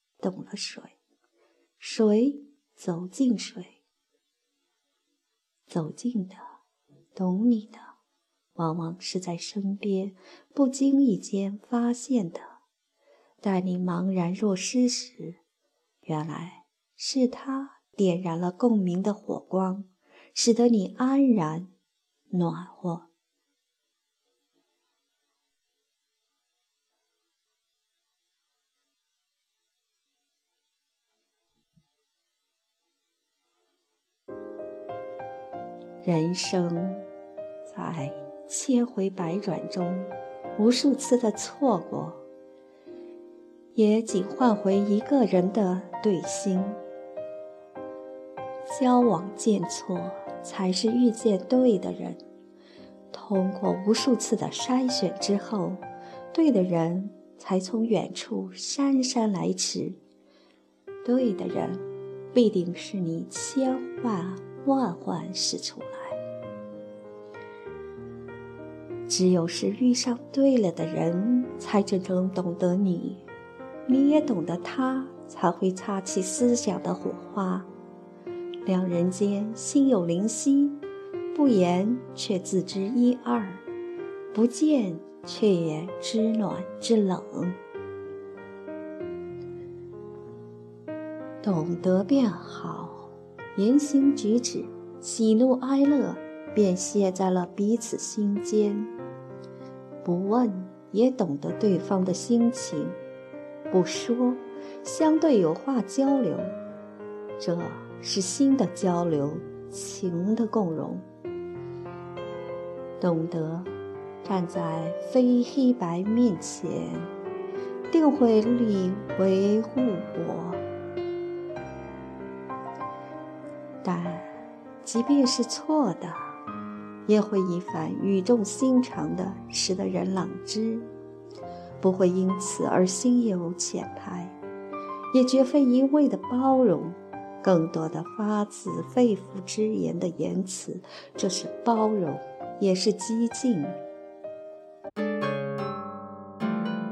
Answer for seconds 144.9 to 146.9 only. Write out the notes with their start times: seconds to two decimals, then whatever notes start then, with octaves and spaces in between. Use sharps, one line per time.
144.96 G#3 D4 A4 D5
145.21 C#3 G#4 C#6 G6
145.58 G2 E6
146.40 E3 F3 G3 A3
146.65 B4